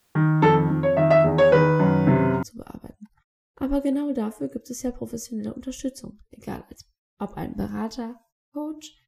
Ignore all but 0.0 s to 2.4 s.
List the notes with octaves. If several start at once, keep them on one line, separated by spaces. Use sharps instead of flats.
D#3
F2 A4
F2
C#5
D#3 E5
E5
E2
C#5
D#3 B4
F#2
C3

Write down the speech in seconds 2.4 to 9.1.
zu bearbeiten. Aber genau dafür gibt es ja professionelle Unterstützung, egal ob ein Berater, Coach,